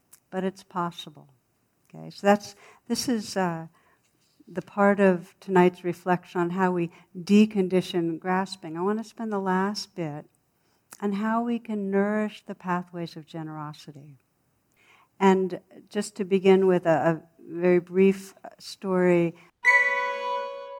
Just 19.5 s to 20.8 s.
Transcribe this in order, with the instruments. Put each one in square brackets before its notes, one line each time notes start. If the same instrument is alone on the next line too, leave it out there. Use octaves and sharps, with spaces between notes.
[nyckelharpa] B4 C#5 [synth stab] B6 C#7